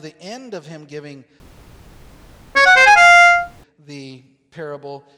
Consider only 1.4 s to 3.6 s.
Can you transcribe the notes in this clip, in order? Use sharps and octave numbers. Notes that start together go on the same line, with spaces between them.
C#5
F#5
C5
G#5
F5